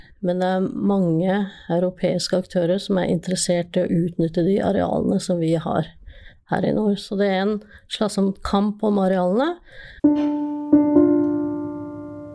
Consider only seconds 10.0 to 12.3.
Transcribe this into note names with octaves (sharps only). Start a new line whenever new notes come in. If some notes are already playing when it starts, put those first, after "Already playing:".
D4
D4
D4 F4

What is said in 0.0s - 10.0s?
men det er mange europeiske aktører som er interessert i å utnytte de arealene som vi har her i nord. Så det er en slags sånn kamp om arealene,